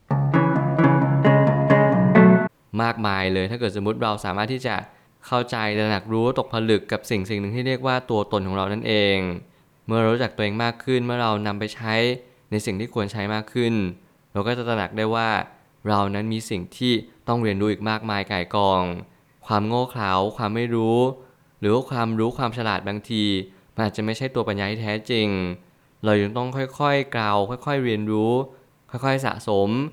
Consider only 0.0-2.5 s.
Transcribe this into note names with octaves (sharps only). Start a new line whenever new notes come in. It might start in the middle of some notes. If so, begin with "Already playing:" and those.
C#2
C#3 E3
C#2
E3
C#3
C#2
C#3 G#3
C#2
C#3 G#3
B1
B2 F#3 A3